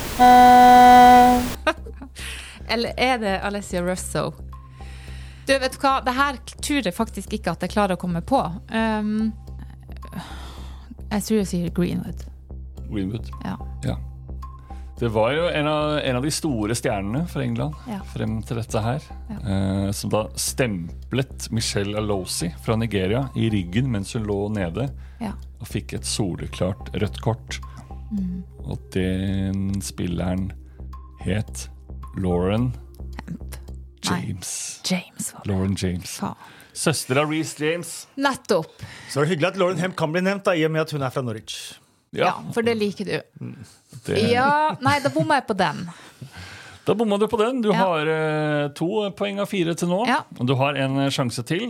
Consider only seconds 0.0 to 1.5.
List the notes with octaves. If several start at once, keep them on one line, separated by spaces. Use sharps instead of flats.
B3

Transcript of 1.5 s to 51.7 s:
eller er det Alessia Russo? Du, vet du hva? Det her tror jeg faktisk ikke at jeg klarer å komme på. Um, jeg tror jeg sier Greenwood. Greenwood. Ja. Ja. Det var jo en av, en av de store stjernene for England Ja. frem til dette her. Eh, som da stemplet Michelle Alosi fra Nigeria i ryggen mens hun lå nede. Ja. Og fikk et soleklart rødt kort. Mm. Og den spilleren het Lauren Hemp. James. James var det. Lauren James. Faen. Søster av Reece James. Nettopp. Så det er hyggelig at Lauren Hemp kan bli nevnt, da, i og med at hun er fra Norwich. Ja, for det liker du. det, Ja, nei, da bomma jeg på den. Da bomma du på den. Du Ja. har eh, to poeng av fire til nå. Ja. Og du har en eh, sjanse til.